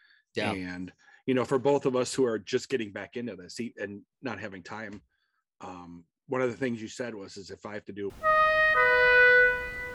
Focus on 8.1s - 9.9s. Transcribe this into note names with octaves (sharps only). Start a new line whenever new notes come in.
D#5
B4